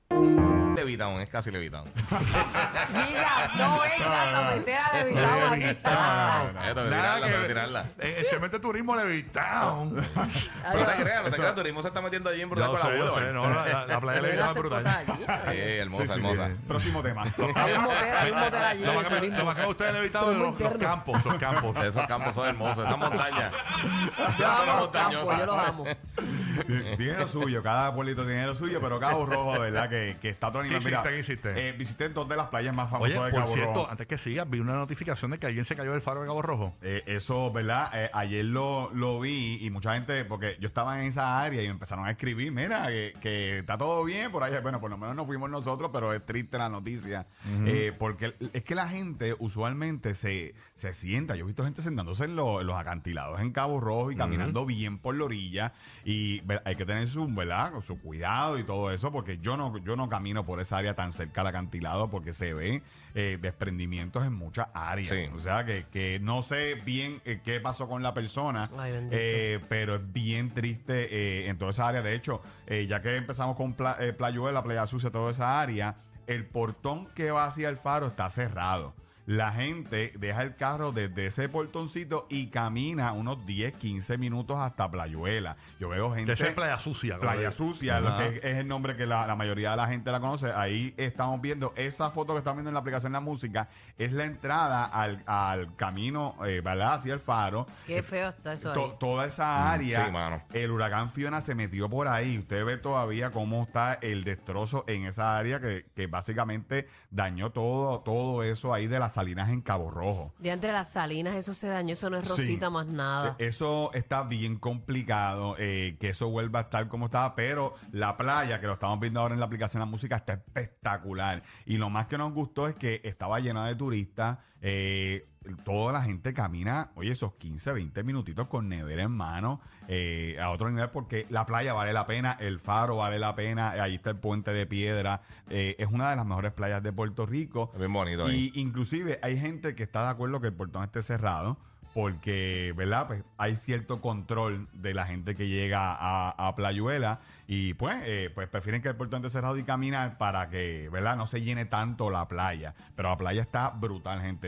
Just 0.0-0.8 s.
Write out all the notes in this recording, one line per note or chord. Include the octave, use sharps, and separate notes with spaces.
D#3 F4
F2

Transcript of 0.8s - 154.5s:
Levitown, es casi Levitown. Mira, no vengas a meter a Levitown aquí. No. Que eh, cemento de turismo Levitown. No te creas, no te creas, el turismo se está metiendo allí en brutal con la sé, no, la, la- la playa de Levitown es brutal. hermosa, Sí, sí, hermosa. sí. Próximo tema. Hay un motel, hay un motel allí. Lo de más que me- más gusta de Levitown los, campos, los campos. Esos campos son hermosos, esa montaña. Yo Esa zona amo los campos, montañosa. yo los amo. tiene lo suyo, cada pueblito tiene lo suyo, pero Cabo Rojo, verdad, que, que está a otro nivel. ¿Qué Mira? ¿Qué hiciste? eh, visité dos de las playas más Oye, famosas de por Cabo cierto, Rojo. antes que sigas, vi una notificación de que alguien se cayó del faro de Cabo Rojo. Eh, eso, ¿verdad? Eh, ayer lo, lo vi y mucha gente, porque yo estaba en esa área y me empezaron a escribir, mira, que, que está todo bien por ahí. Bueno, por lo menos no fuimos nosotros, pero es triste la noticia. Eh, porque es que la gente usualmente se, se sienta. Yo he visto gente sentándose en, los- en los acantilados en Cabo Rojo y caminando bien por la orilla. Y hay que tener su, ¿verdad? Su cuidado y todo eso, porque yo no, yo no camino por esa área tan cerca al acantilado porque se ven eh, desprendimientos en muchas áreas. Sí. O sea, que, que no sé bien eh, qué pasó con la persona, Ay, eh, pero es bien triste eh, en toda esa área. De hecho, eh, ya que empezamos con Pla- eh, Playuela, Playa Sucia, toda esa área, el portón que va hacia el faro está cerrado. La gente deja el carro desde ese portoncito y camina unos 10, 15 minutos hasta Playuela. Yo veo gente... esa es Playa Sucia. Playa. Sucia, lo que es el nombre que la, la mayoría de la gente la conoce. Ahí estamos viendo esa foto que están viendo en la aplicación de la música. Es la entrada al, al camino, eh, ¿verdad? Hacia el faro. Qué feo está eso To- toda esa área, sí, mano. el huracán Fiona se metió por ahí. Usted ve todavía cómo está el destrozo en esa área que, que básicamente dañó todo, todo eso ahí de las salinas en Cabo Rojo. De entre las salinas, eso se dañó, eso no es Sí. rosita más nada. Eh, Eso está bien complicado, eh, que eso vuelva a estar como estaba, pero la playa, que lo estamos viendo ahora en la aplicación de la música, está espectacular. Y lo más que nos gustó es que estaba llena de turistas. eh, toda la gente camina, oye, esos 15, 20 minutitos con nevera en mano eh, a otro nivel porque la playa vale la pena, el faro vale la pena, ahí está el puente de piedra, eh, es una de las mejores playas de Puerto Rico. Es bien bonito ahí. Y inclusive hay gente que está de acuerdo que el portón esté cerrado porque, ¿verdad? Pues hay cierto control de la gente que llega a, a Playuela y pues, eh, pues prefieren que el portón esté cerrado y caminar para que, ¿verdad? No se llene tanto la playa. Pero la playa está brutal, gente.